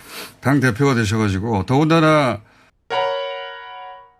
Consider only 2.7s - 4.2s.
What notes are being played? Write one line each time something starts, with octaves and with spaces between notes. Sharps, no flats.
A#4 C#5 F#5 A#5 B5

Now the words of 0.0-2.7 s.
당 대표가 되셔가지고 더군다나